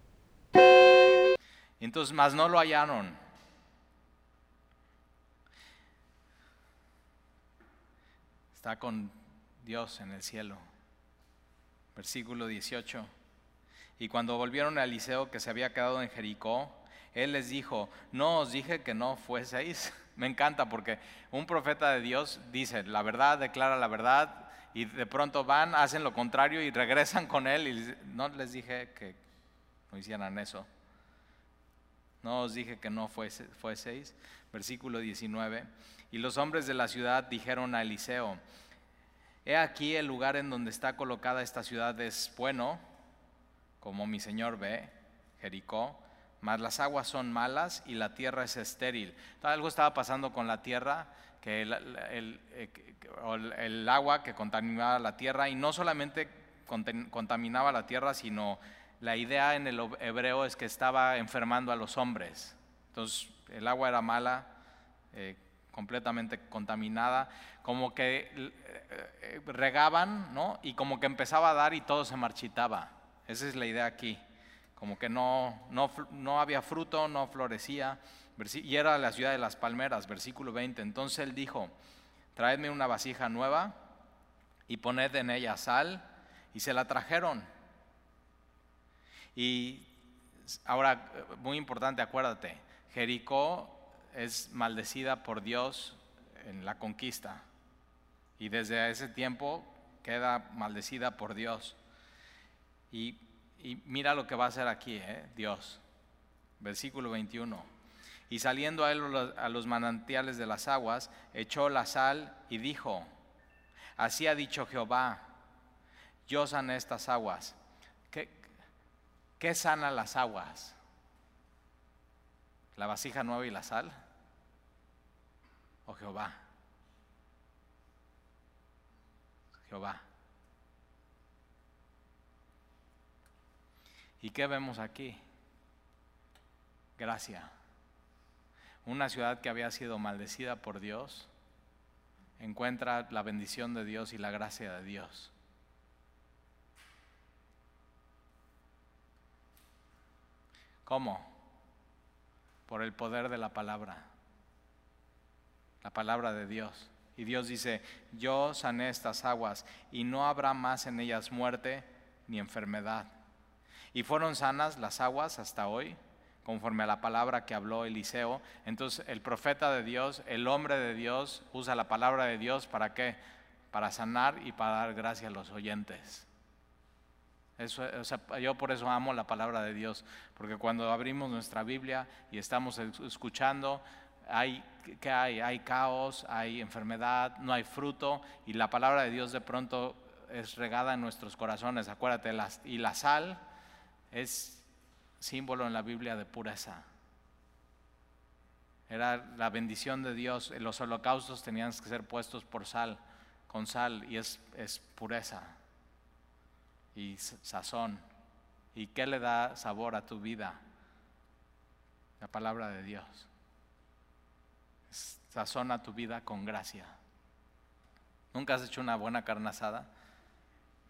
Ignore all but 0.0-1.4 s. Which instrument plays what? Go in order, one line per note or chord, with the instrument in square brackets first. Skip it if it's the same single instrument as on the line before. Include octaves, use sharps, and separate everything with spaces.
[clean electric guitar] F#4 [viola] C5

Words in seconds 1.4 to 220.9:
Entonces, más no lo hallaron. Está con Dios en el cielo. Versículo 18. Y cuando volvieron a Eliseo que se había quedado en Jericó, él les dijo, no os dije que no fueseis. Me encanta porque un profeta de Dios dice la verdad, declara la verdad y de pronto van, hacen lo contrario y regresan con él y no les dije que no hicieran eso. No os dije que no fueseis. Versículo 19. Y los hombres de la ciudad dijeron a Eliseo, he aquí el lugar en donde está colocada esta ciudad es bueno, como mi señor ve, Jericó, mas las aguas son malas y la tierra es estéril. algo estaba pasando con la tierra, que el, el agua que contaminaba la tierra, y no solamente contaminaba la tierra, sino la idea en el hebreo es que estaba enfermando a los hombres. Entonces el agua era mala, eh, completamente contaminada, como que eh, eh, regaban, ¿no? Y como que empezaba a dar y todo se marchitaba. Esa es la idea aquí. Como que no, no, no había fruto, no florecía. Y era la ciudad de las palmeras, versículo 20. Entonces él dijo, traedme una vasija nueva y poned en ella sal. Y se la trajeron. Y ahora, muy importante, acuérdate, Jericó es maldecida por Dios en la conquista y desde ese tiempo queda maldecida por Dios. Y, mira lo que va a hacer aquí, ¿eh? Dios. Versículo 21. Y saliendo a él a los manantiales de las aguas, echó la sal y dijo, así ha dicho Jehová, yo sané estas aguas. ¿Qué, qué sana las aguas? La vasija nueva y la sal? ¿O Jehová? Jehová. ¿Y qué vemos aquí? Gracia. Una ciudad que había sido maldecida por Dios encuentra la bendición de Dios y la gracia de Dios. ¿Cómo? Por el poder de la palabra, la palabra de Dios. Y Dios dice, yo sané estas aguas y no habrá más en ellas muerte ni enfermedad. Y fueron sanas las aguas hasta hoy, conforme a la palabra que habló Eliseo. Entonces el profeta de Dios, el hombre de Dios, usa la palabra de Dios para qué? Para sanar y para dar gracia a los oyentes yo por eso amo la palabra de Dios, porque cuando abrimos nuestra Biblia y estamos escuchando, hay, ¿qué hay? Hay caos, hay enfermedad, no hay fruto, y la palabra de Dios de pronto es regada en nuestros corazones. Acuérdate, y la sal es símbolo en la Biblia de pureza. Era la bendición de Dios. Los holocaustos tenían que ser puestos por sal, con sal, y es, es pureza y sazón. ¿Y qué le da sabor a tu vida? La palabra de Dios. Sazona tu vida con gracia. ¿Nunca has hecho una buena carne asada?